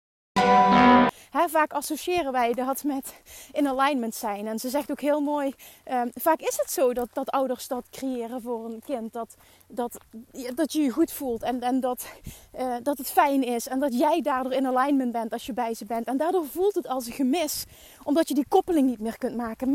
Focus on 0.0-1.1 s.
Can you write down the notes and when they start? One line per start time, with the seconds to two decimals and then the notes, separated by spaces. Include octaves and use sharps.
0.36 G3 B4 F#5 B5
0.72 D#2 B3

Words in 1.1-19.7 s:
vaak associëren wij dat met in alignment zijn. En ze zegt ook heel mooi, um, vaak is het zo dat, dat ouders dat creëren voor een kind. Dat, dat, dat je je goed voelt en, en dat, uh, dat het fijn is. En dat jij daardoor in alignment bent als je bij ze bent. En daardoor voelt het als een gemis, omdat je die koppeling niet meer kunt maken.